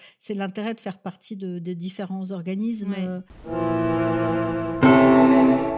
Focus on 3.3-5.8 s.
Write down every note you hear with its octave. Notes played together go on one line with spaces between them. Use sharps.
A#2 E3 F3
C3 E3 A3 C#4 A4